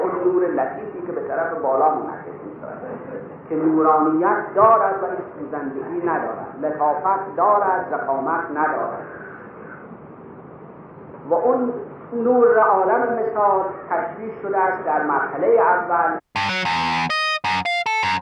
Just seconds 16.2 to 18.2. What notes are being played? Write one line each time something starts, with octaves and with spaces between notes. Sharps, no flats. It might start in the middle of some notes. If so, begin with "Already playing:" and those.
G2
F#3
E2
D#5
F#2
F5
A4
F#2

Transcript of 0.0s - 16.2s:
اون نور لطیفی که به طرف بالا منعکس می شود که نورانیت دارد و سوزندگی ندارد لطافت دارد زخامت ندارد. و اون نور عالم مثال تشکیل شده است در مرحله اول